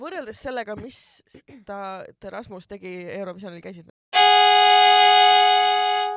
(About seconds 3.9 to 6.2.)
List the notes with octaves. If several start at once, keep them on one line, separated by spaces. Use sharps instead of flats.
G#4 F#5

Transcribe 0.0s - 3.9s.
võrreldes sellega, mis ta, Erasmus tegi Eurovisionil, käisid